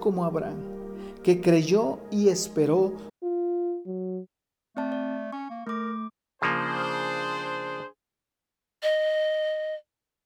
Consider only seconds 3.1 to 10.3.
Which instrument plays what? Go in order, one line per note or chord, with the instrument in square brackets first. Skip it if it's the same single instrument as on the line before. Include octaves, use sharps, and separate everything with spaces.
[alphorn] F4
F#3
[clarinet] A3 [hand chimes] C4 D5 A5
[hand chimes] D5
[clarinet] C#4 [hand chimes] C#6
[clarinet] A#3
[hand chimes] A3 D6 [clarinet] A#4
[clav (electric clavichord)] C#3 F3 A#3 [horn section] D4 G#4 C5
[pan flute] D#5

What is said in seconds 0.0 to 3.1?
como Abraham, que creyó y esperó